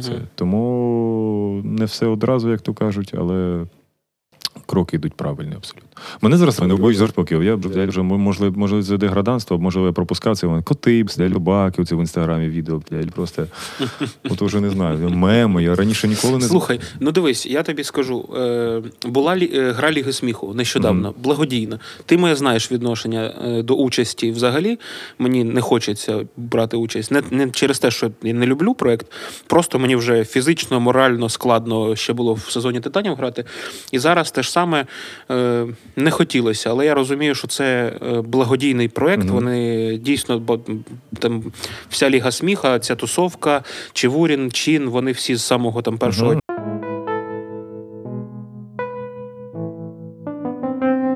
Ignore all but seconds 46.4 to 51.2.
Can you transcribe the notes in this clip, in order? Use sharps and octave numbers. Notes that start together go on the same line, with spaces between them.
F4
A2 G#3 E4
B4
A4
B2 G#3
B4
A2 E3 A3
D4
B3
C4
C4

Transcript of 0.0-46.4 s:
це. Тому не все одразу, як то кажуть, але кроки йдуть правильні абсолютно. Мене зараз не боюсь жорстоків. Я вже можливо, можливо, це деграданство, можливо, я пропускав це. Коти, любаки, оце в інстаграмі відео, блядь, просто от уже не знаю. Меми. Я раніше ніколи не слухай. Ну дивись, я тобі скажу. Е, була лі, е, гра Ліги сміху нещодавно, mm. благодійна. Ти моє знаєш відношення е, до участі взагалі. Мені не хочеться брати участь. Не, не через те, що я не люблю проект. Просто мені вже фізично, морально складно ще було в сезоні титанів грати. І зараз те ж саме не хотілося, але я розумію, що це е, благодійний проект. Mm-hmm. Вони дійсно, бо там вся ліга сміха, ця тусовка, Чевурін, Чин, вони всі з самого там першого mm-hmm.